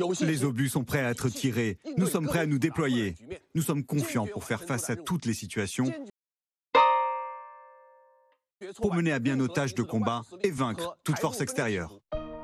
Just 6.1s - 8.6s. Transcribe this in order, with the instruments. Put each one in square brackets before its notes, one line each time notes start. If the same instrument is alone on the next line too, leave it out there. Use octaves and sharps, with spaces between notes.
[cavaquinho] C5 D5 A#5 D#6